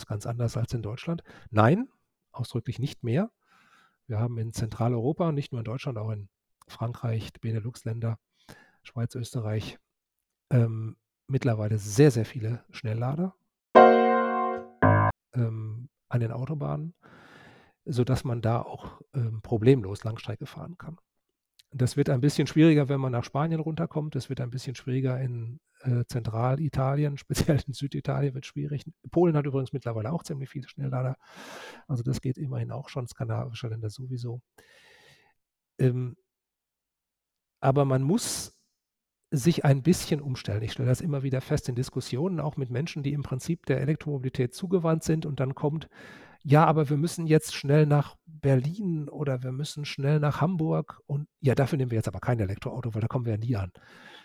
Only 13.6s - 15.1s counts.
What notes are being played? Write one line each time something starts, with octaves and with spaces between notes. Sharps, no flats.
A#3 F#4 C5 D#5 F5 F#5
G#1